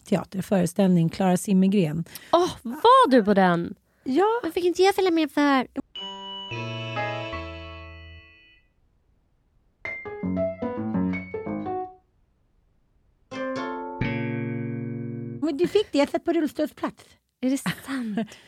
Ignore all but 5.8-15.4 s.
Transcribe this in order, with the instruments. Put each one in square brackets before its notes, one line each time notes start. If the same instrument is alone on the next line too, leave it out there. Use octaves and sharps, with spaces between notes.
[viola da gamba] G3 [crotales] F#7
[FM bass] A#2 [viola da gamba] E4 A4 C#5 [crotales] D#7 E7
[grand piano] G#4 D#5
[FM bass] E2 [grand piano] C#6 [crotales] B6
[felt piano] C7
G#4
F#2
E5
B3
A2
F#2
C#7
A4
G#1
F#4
[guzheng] C4 C5 D5
F4 A4 C#5
[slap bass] A#2 C#3